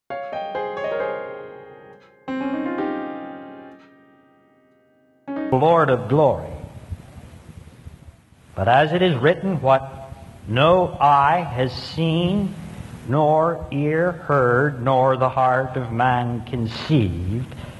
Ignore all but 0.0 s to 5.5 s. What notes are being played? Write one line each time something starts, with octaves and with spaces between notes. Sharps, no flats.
C#5 F5
D#5 G5
G#4 C5
C#5
D#5
A#4 C#5
G#4 C5
C4
C#4
D#4
F4
D#4 G4
C#4
D#4